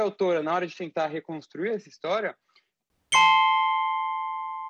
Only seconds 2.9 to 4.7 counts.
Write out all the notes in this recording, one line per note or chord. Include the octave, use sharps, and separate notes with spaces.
A5 C6 C7 C#7 G7